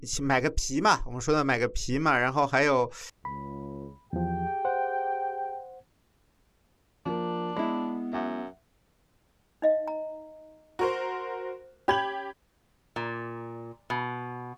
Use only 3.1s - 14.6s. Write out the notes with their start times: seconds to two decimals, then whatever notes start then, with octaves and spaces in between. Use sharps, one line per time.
3.25 C#2 B5
4.13 E2 F3 G4 G#4 G5
4.65 C5 F#5
7.06 F3 A#3 D4
7.57 G#3 B3 E4 B5
8.13 F#2 E5 F#5
9.62 D#4 D#5 F5
9.88 A#5
10.79 F#4 A#4 C5 A#5 C#6
11.88 C#4 G4 C#5 B5 G#6 F#7
12.96 A#2
13.90 B2